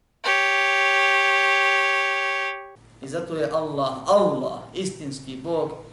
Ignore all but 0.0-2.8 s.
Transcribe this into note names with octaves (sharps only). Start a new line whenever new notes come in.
G4 C#5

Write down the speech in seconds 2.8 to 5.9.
I zato je Allah, Allah, istinski Bog